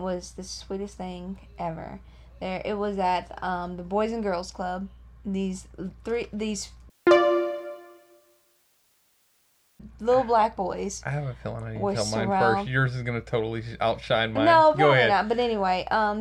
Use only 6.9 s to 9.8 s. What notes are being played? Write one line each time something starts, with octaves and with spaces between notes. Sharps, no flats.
F4 D5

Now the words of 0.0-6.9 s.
was the sweetest thing ever. There, it was at um, the Boys and Girls Club. These three, these